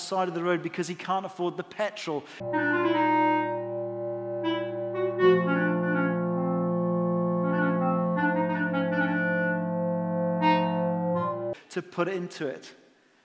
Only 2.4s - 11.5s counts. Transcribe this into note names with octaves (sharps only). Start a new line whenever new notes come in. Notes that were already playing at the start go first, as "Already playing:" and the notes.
Already playing: A#2 G3
D#4
D4
F4
E4
D#4
E4
F#4
A#2 F3 A3 F#4
C#4
D4
D4
C#4
C4
C#4
D4
C#4
C4
G#2 F3 A3 D4
D#4
D#4
D4
C#4
D4
C#4
D4
D#4
A#2 G3 F4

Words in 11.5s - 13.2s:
to put into it.